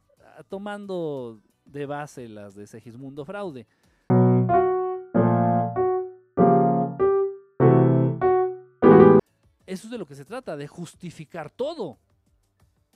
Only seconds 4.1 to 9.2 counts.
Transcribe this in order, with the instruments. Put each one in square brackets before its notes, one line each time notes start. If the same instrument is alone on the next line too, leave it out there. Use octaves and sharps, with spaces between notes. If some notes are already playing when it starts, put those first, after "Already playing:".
Already playing: [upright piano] B2 F#3
F4
F#4
A#2 F3 A3
F#4
C#3 F3 A#3 G4
G4
C3 E3 A3 F#4
F#4
A2 E3 G#3 B3 G4
F#4
G4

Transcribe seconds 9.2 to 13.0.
Eso es de lo que se trata, de justificar todo.